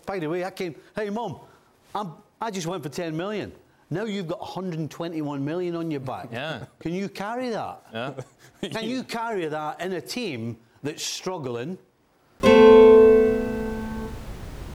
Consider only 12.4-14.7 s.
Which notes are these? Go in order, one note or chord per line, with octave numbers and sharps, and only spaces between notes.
A3 B3 C5